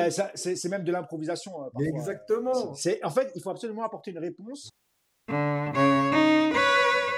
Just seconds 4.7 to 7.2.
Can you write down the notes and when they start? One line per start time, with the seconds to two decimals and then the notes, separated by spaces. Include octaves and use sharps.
5.29 D3
5.75 C#3 C#5
6.12 D#4
6.54 B4 C#5